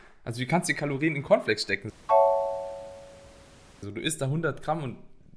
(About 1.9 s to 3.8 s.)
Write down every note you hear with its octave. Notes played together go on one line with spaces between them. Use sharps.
C#5 E5 F#5 A5 C#6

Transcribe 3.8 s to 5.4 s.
So, du isst da 100 Gramm und